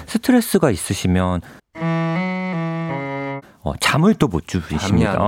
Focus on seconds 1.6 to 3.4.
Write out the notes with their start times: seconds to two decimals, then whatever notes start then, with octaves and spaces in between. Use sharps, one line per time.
1.78 E3
2.16 F#3
2.53 E3
2.89 C#3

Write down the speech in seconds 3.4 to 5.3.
어, 잠을 또 못 주무십니다.